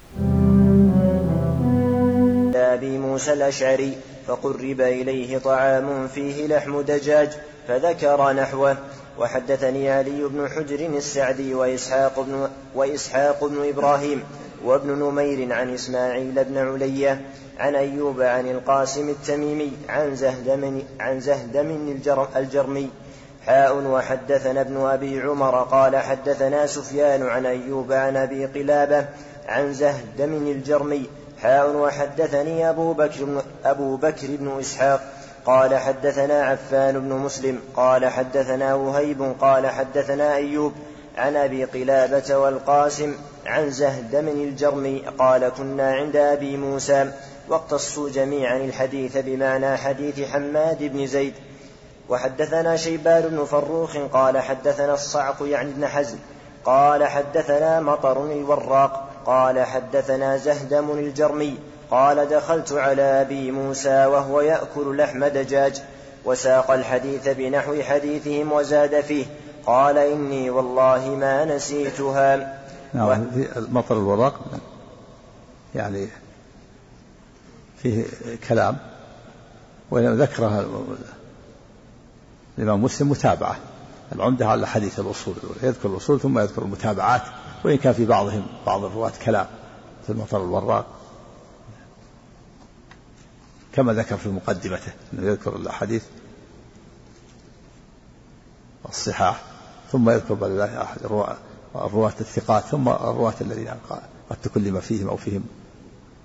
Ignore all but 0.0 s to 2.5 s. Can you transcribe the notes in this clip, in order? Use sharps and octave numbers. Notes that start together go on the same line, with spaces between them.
E2 C3 G3
E2 C3 F#3
E3
G2 B3